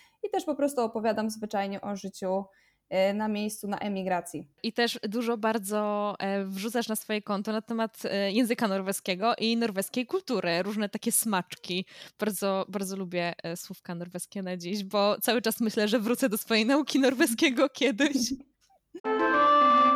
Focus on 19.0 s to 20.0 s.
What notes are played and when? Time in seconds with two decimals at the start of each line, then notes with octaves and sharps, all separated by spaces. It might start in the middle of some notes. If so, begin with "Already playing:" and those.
19.05 C4 A4
19.19 E4 C5
19.33 D4 D5
19.47 D4
19.61 C4
19.70 B3
19.78 C4